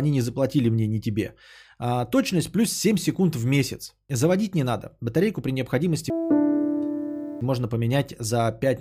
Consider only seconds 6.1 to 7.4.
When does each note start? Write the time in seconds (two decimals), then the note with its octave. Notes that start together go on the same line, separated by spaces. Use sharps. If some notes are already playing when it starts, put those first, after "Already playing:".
Already playing: E4
6.30 D4